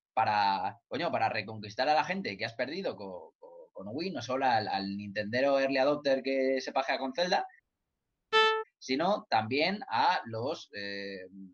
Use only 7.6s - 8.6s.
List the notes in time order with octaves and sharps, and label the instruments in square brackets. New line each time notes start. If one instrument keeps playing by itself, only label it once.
[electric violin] A4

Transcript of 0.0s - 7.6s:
para, coño, para reconquistar a la gente que has perdido con, Wii, no solo al, al Nintendero Early Adopter que se pajea con Zelda,